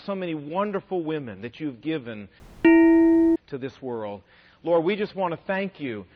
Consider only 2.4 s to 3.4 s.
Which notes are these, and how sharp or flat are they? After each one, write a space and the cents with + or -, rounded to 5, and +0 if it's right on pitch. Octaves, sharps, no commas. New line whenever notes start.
E4 +0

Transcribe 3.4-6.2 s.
to this world. Lord, we just want to thank you